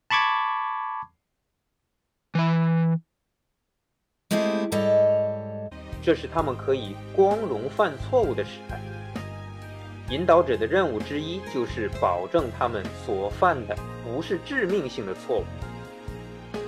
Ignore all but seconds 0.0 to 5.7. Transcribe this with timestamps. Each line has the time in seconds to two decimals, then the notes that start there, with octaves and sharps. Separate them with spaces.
0.10 A5 B5 C#6 D6 G#6
2.35 E3 E5
4.31 G#3 A3 C4 E4 G4 G#4
4.72 G#2 G3 A4 C#5 D#5